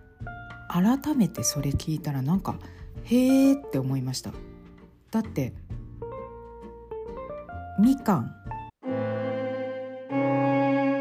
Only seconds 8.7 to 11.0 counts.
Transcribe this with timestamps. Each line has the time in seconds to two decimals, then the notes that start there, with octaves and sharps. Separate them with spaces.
8.85 A2 E3 C4
10.11 C3 D#3 C#4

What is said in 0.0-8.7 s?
改めてそれ聞いたらなんかへーって思いました。だってみかん